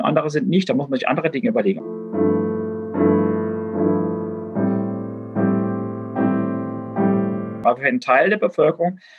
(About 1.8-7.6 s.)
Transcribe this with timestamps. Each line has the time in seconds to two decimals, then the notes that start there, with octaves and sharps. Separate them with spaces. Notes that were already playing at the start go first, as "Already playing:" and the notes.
Already playing: F3 A3 E4
2.12 G2 F3 A3 E4
2.94 G2 F3 A3 E4
3.73 G2 F3 A3 E4
4.55 A2 G3 C4 G4
5.35 A2 G3 C4 G4
6.16 A2 G3 C4 G4
6.96 A2 G3 C4 G4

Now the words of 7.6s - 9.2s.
Aber für einen Teil der Bevölkerung